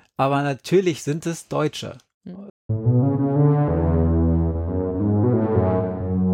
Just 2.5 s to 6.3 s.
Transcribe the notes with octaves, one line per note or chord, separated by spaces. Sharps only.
A2
B2
C#3
C#3
D3
E2
E2
F#2
F#2
G#2
B2
A2
F#2
F#2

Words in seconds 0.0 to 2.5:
Aber natürlich sind es Deutsche. Mhm.